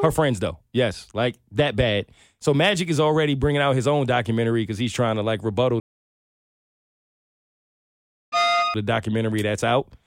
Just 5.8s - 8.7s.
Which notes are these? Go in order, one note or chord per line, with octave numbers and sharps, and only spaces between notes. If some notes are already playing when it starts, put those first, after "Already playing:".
F5 D#6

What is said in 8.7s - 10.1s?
the documentary that's out.